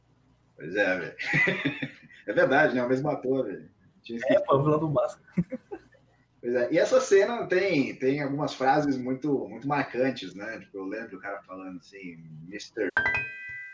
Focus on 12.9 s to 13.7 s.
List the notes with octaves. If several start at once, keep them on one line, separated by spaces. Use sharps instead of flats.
G6
B6
D#7